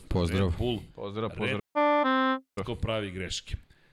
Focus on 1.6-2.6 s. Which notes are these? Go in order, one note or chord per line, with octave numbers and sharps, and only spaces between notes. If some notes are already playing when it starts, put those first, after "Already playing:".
D4
C4